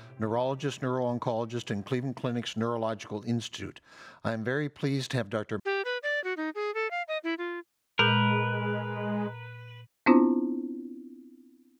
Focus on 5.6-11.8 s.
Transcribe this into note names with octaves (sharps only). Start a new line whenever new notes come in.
G4
B4
D5
F#4
D#4
G#4
A4
F5
D#5
E4
F4
A#2 G#3 A#4 B4 G6
B3 C4 D4 E4 F4 C5